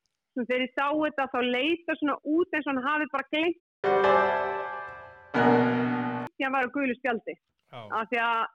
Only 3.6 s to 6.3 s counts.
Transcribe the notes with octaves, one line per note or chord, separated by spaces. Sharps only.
G3 F#4 C5 F#5
C5 D5 E5 G#5 A5 B5
A#1 B2 A#4 G#5 F#6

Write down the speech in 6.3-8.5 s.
því að hann var á gulu spjaldi. Já, af því að